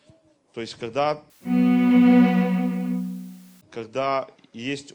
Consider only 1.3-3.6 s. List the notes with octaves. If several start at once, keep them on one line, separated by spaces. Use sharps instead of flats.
F#3 B3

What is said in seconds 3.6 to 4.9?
когда есть